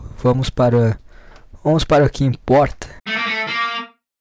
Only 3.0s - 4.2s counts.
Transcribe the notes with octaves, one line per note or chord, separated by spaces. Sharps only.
A3
A#3
A3
A#3